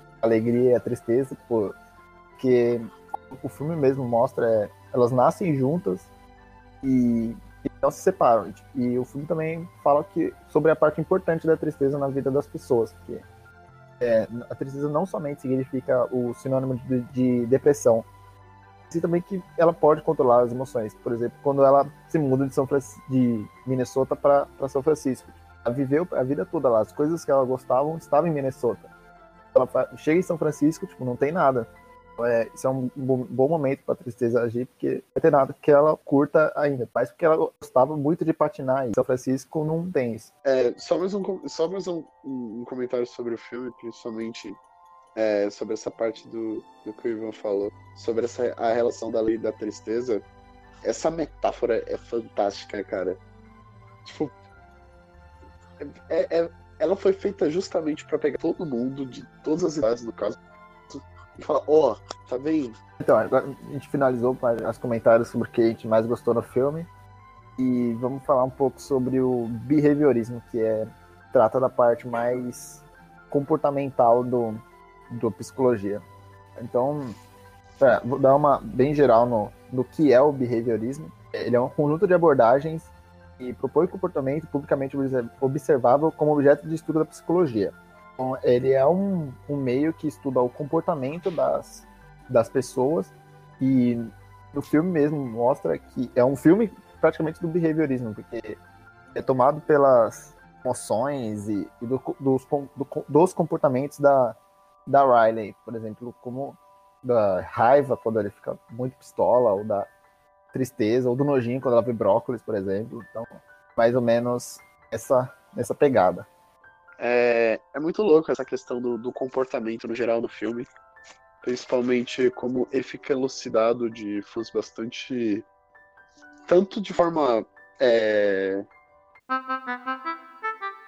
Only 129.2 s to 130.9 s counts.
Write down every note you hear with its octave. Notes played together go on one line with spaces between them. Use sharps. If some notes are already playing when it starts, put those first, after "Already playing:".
C4
C4
B3
C4
E4
A4
G4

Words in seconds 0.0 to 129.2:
a alegria e a tristeza, porque o filme mesmo mostra é, elas nascem juntas e, e, se separam. E o filme também fala que sobre a parte importante da tristeza na vida das pessoas, que é, a tristeza não somente significa o sinônimo de, de depressão, e também que ela pode controlar as emoções. Por exemplo, quando ela se muda de, São Francisco, de Minnesota para São Francisco. Ela viveu a vida toda lá. As coisas que ela gostava estavam em Minnesota. Ela chega em São Francisco, tipo, não tem nada. É, isso é um bom momento para a tristeza agir, porque não tem nada que ela curta ainda. Mas porque ela gostava muito de patinar e São Francisco não tem isso. É, só mais, um, só mais um, um comentário sobre o filme, principalmente é, sobre essa parte do, do que o Ivan falou, sobre essa, a relação da lei da tristeza. Essa metáfora é fantástica, cara. Tipo, é, é, ela foi feita justamente para pegar todo mundo, de todas as idades, no caso, fala, ó, oh, tá vendo? Então, agora a gente finalizou os comentários sobre o que a gente mais gostou no filme. E vamos falar um pouco sobre o behaviorismo, que é trata da parte mais comportamental do, do psicologia. Então, é, vou dar uma bem geral no, no que é o behaviorismo. Ele é um conjunto de abordagens e propõe comportamento publicamente observável como objeto de estudo da psicologia. Então, ele é um, um meio que estuda o comportamento das, das pessoas e no filme mesmo mostra que é um filme praticamente do behaviorismo, porque é tomado pelas emoções e, e do, dos, do, dos comportamentos da, da Riley, por exemplo, como da raiva quando ele fica muito pistola, ou da tristeza, ou do nojinho quando ela vê brócolis, por exemplo. Então, mais ou menos essa, essa pegada. É, é muito louco essa questão do, do comportamento no geral no filme. Principalmente como ele fica elucidado de formas bastante. Tanto de forma. É,